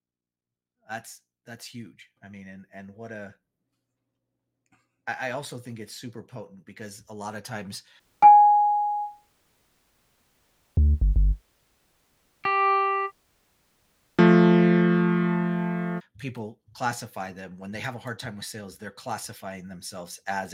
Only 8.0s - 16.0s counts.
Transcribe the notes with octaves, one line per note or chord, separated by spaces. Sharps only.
G#5
D2
G1
G1
G4
F3 A3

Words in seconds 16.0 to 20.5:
people classify them when they have a hard time with sales, they're classifying themselves as